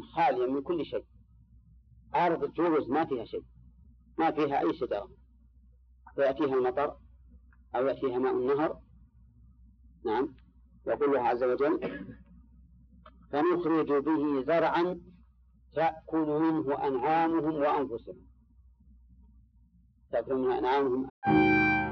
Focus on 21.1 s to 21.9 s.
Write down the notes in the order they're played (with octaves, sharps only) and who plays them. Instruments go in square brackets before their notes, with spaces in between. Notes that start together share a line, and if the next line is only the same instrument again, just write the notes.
[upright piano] D#2 G#2 B2 [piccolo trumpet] G5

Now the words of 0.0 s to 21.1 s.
خاليا من كل شيء. أرض الجرز ما فيها شيء. ما فيها أي شجرة فيأتيها المطر أو يأتيها ماء النهر. نعم. يقول الله عز وجل فنخرج به زرعا تأكل منه أنعامهم وأنفسهم. تأكل منها أنعامهم